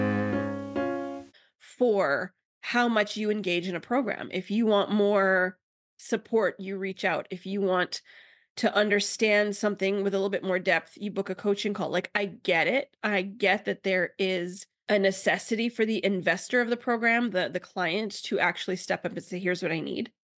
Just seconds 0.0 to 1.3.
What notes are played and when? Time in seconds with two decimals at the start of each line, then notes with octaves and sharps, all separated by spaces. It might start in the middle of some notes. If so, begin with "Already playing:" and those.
Already playing: G#2 C4
0.33 C#4
0.76 C#4 F4